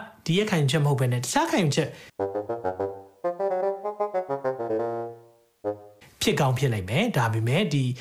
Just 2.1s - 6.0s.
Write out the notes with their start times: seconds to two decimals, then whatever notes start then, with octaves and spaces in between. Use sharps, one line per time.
2.19 G2
2.34 G#2
2.49 A#2
2.64 F#2
2.80 G2
3.24 F3
3.39 G3
3.50 F#3
3.62 G3
3.84 G#3
4.00 G#3
4.14 F#3
4.29 C#3
4.44 C3
4.59 A#2
4.69 A2
4.79 A#2
5.65 G#2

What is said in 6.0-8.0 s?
ဖြစ်ကောင်းဖြစ်နိုင်မယ်ဒါပေမဲ့ဒီ